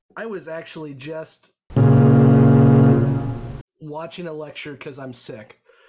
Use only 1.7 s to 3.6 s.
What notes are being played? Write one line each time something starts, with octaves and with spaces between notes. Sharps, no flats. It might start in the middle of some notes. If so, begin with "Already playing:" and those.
A#2 C#3